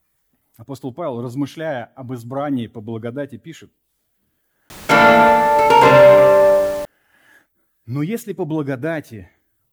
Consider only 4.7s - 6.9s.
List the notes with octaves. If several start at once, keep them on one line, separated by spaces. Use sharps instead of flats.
A2 E3 A#3 D4 A4
A4
A#4
C3 G3 D4 C5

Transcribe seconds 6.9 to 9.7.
«Но если по благодати,